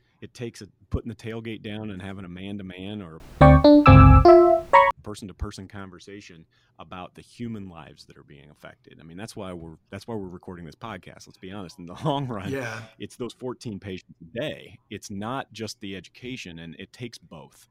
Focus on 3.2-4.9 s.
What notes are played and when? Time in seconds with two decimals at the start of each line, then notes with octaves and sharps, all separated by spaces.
3.41 D2 C4 D5 G5 C#6
3.64 D4
3.86 G1 C#2 C4 G#5 D6 E6
4.25 F4 E5
4.73 C#5 A#5 B5 C#6